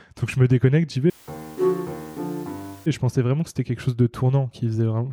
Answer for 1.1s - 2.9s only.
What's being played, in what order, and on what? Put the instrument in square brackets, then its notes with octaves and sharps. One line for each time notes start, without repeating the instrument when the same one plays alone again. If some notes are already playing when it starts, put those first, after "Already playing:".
[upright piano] D#2
[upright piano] D3 F3 [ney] F#4
[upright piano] D#2
D3 F3
G2